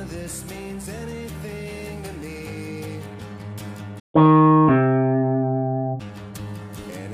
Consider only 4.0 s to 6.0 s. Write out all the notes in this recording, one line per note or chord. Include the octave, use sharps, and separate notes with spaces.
D#3
C3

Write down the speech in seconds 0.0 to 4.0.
of this means anything to me.